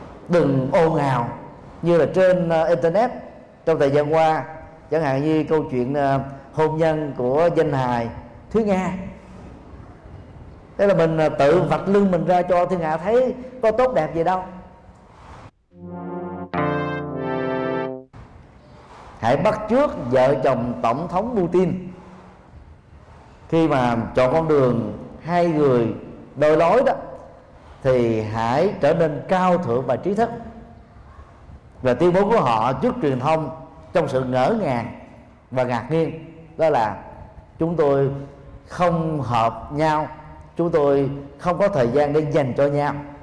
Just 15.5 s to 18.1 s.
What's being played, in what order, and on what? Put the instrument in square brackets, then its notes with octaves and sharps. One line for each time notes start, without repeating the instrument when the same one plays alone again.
[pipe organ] F#2 F3
[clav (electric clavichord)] F2 D3 [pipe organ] C5
[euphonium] C3 [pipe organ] E3 G4 A4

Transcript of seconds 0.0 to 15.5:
đừng ồn ào như là trên uh, internet trong thời gian qua. Chẳng hạn như câu chuyện uh, hôn nhân của danh hài Thúy Nga. Thế là mình uh, tự vạch lưng mình ra cho thiên hạ thấy có tốt đẹp gì đâu